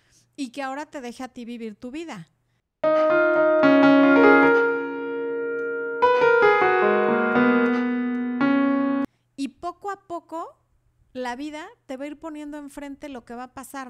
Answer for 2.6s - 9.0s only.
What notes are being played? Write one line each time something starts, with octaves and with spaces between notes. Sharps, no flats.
D#4
F4
D#4
C#4
C#4
F4
A#4
G#4
A#4
B4
A#4
G#4
F#4
G#3
A#3
B3
C#4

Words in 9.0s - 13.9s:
Y poco a poco la vida te va a ir poniendo enfrente lo que va a pasar.